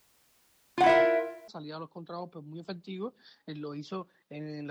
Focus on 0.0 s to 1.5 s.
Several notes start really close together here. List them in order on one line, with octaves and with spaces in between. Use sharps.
F4 F#5 E4 E5 A#4